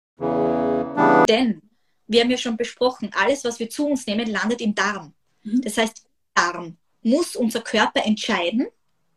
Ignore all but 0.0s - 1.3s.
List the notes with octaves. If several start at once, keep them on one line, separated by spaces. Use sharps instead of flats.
E2 C#3 E3
C#3 E3 G3 B3 D4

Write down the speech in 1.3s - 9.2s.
denn wir haben ja schon besprochen, alles, was wir zu uns nehmen, landet im Darm. Mhm. Das heißt, Darm muss unser Körper entscheiden